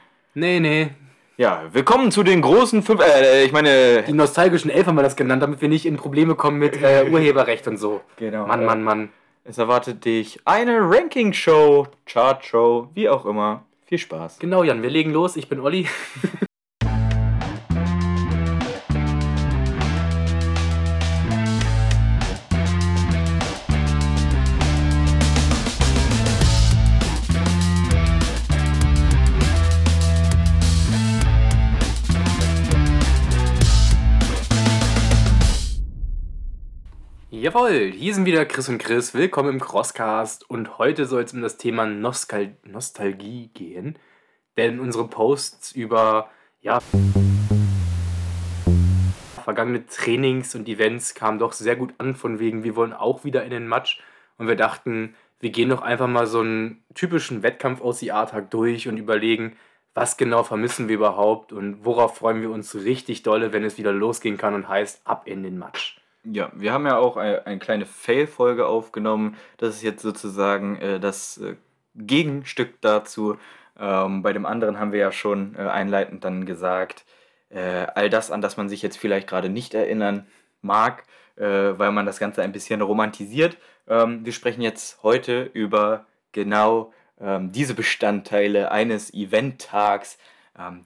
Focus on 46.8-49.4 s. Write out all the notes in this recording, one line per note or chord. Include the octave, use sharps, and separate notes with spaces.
G2
G2
G#2
G#2
G2
F2
F2
F#2